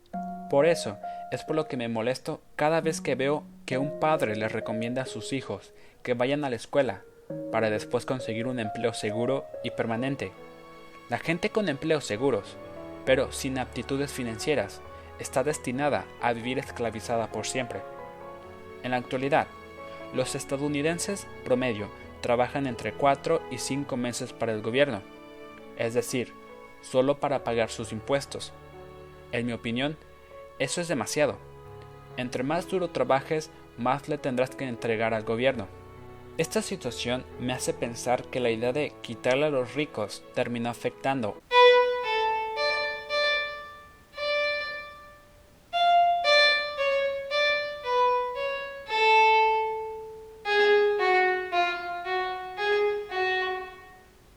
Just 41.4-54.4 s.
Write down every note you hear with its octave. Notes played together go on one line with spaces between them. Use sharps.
B4
A4
D5
D5
D5
F5
D5
C#5
D5
B4
C#5
A4
G#4
F#4
F4
F#4
G#4
F#4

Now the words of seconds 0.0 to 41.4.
Por eso es por lo que me molesto cada vez que veo que un padre le recomienda a sus hijos que vayan a la escuela para después conseguir un empleo seguro y permanente. La gente con empleos seguros, pero sin aptitudes financieras, está destinada a vivir esclavizada por siempre. En la actualidad, los estadounidenses promedio trabajan entre 4 y 5 meses para el gobierno, es decir, solo para pagar sus impuestos. En mi opinión, eso es demasiado. Entre más duro trabajes, más le tendrás que entregar al gobierno. Esta situación me hace pensar que la idea de quitarle a los ricos terminó afectando